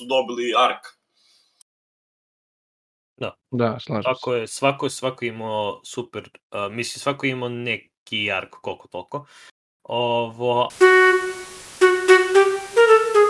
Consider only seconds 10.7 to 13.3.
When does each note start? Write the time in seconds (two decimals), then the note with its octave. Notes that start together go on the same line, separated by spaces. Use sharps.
10.81 F#4
11.81 F#4
12.08 F#4
12.35 G4
12.76 A#4
12.88 A4
13.14 G#4